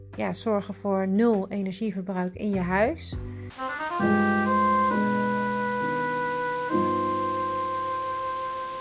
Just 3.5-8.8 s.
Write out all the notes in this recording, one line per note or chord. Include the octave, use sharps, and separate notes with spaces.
C4
D4
D#4
F4
G2 F3 G#3 G4
C5
B2 G#3 D4 B4
D#3 B3 D4
G2 F3 B3 D#4 C5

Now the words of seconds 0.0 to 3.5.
ja, zorgen voor nul energieverbruik in je huis.